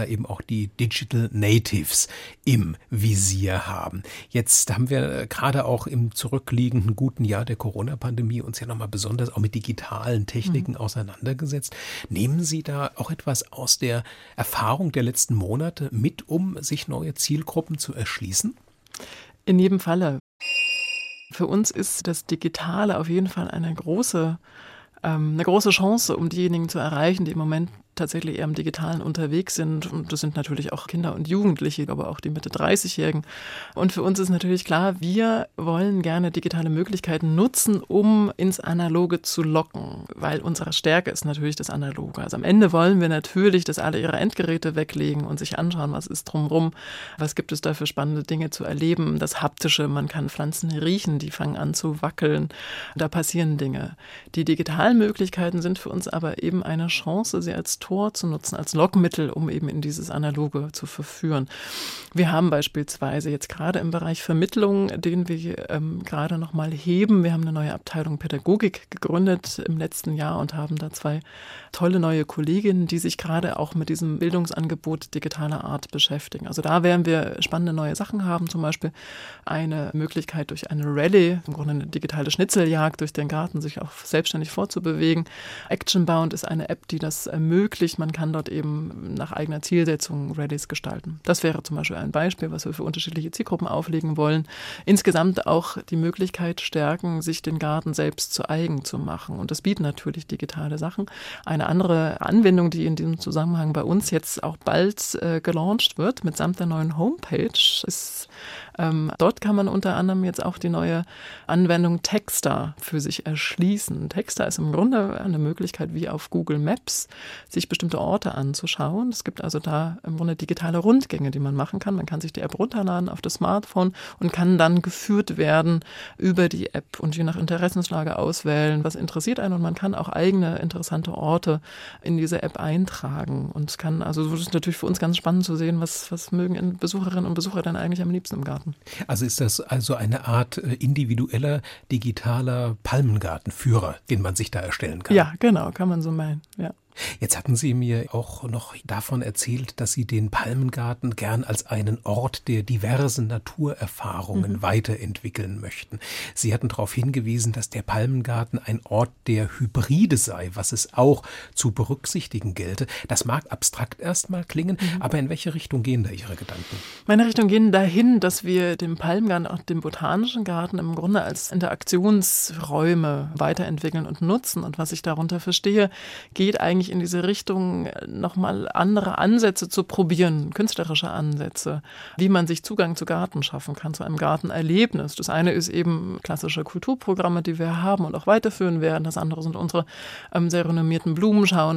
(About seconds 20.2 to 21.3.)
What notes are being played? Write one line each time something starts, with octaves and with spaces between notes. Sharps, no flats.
D#7 F7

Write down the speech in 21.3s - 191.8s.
Für uns ist das Digitale auf jeden Fall eine große, ähm, eine große Chance, um diejenigen zu erreichen, die im Moment tatsächlich eher im Digitalen unterwegs sind. Und das sind natürlich auch Kinder und Jugendliche, aber auch die Mitte 30-Jährigen. Und für uns ist natürlich klar, wir wollen gerne digitale Möglichkeiten nutzen, um ins Analoge zu locken, weil unsere Stärke ist natürlich das Analoge. Also am Ende wollen wir natürlich, dass alle ihre Endgeräte weglegen und sich anschauen, was ist drumrum, was gibt es da für spannende Dinge zu erleben. Das Haptische, man kann Pflanzen riechen, die fangen an zu wackeln. Da passieren Dinge. Die digitalen Möglichkeiten sind für uns aber eben eine Chance, sie als Tor zu nutzen, als Lockmittel, um eben in dieses Analoge zu verführen. Wir haben beispielsweise jetzt gerade im Bereich Vermittlung, den wir ähm, gerade nochmal heben, wir haben eine neue Abteilung Pädagogik gegründet im letzten Jahr und haben da zwei tolle neue Kolleginnen, die sich gerade auch mit diesem Bildungsangebot digitaler Art beschäftigen. Also da werden wir spannende neue Sachen haben, zum Beispiel eine Möglichkeit durch eine Rallye, im Grunde eine digitale Schnitzeljagd durch den Garten, sich auch selbstständig vorzubewegen. Actionbound ist eine App, die das ermöglicht, Man kann dort eben nach eigener Zielsetzung Rallyes gestalten. Das wäre zum Beispiel ein Beispiel, was wir für unterschiedliche Zielgruppen auflegen wollen. Insgesamt auch die Möglichkeit stärken, sich den Garten selbst zu eigen zu machen. Und das bieten natürlich digitale Sachen. Eine andere Anwendung, die in diesem Zusammenhang bei uns jetzt auch bald äh, gelauncht wird, mitsamt der neuen Homepage, ist ähm, dort kann man unter anderem jetzt auch die neue Anwendung Texter für sich erschließen. Texter ist im Grunde eine Möglichkeit, wie auf Google Maps, sich bestimmte Orte anzuschauen. Es gibt also da im Grunde digitale Rundgänge, die man machen kann. Man kann sich die App runterladen auf das Smartphone und kann dann geführt werden über die App und je nach Interessenslage auswählen, was interessiert einen und man kann auch eigene interessante Orte in diese App eintragen und kann, also das ist natürlich für uns ganz spannend zu sehen, was, was mögen Besucherinnen und Besucher dann eigentlich am liebsten im Garten. Also ist das also eine Art äh, individueller, digitaler Palmengartenführer, den man sich da erstellen kann? Ja, genau, kann man so meinen, ja. Jetzt hatten Sie mir auch noch davon erzählt, dass Sie den Palmengarten gern als einen Ort der diversen Naturerfahrungen mhm. weiterentwickeln möchten. Sie hatten darauf hingewiesen, dass der Palmengarten ein Ort der Hybride sei, was es auch zu berücksichtigen gelte. Das mag abstrakt erstmal klingen, mhm. aber in welche Richtung gehen da Ihre Gedanken? Meine Richtung gehen dahin, dass wir den Palmengarten, auch den botanischen Garten im Grunde als Interaktionsräume weiterentwickeln und nutzen. Und was ich darunter verstehe, geht eigentlich eigentlich in diese Richtung, nochmal andere Ansätze zu probieren, künstlerische Ansätze, wie man sich Zugang zu Garten schaffen kann, zu einem Gartenerlebnis. Das eine ist eben klassische Kulturprogramme, die wir haben und auch weiterführen werden. Das andere sind unsere ähm, sehr renommierten Blumenschauen.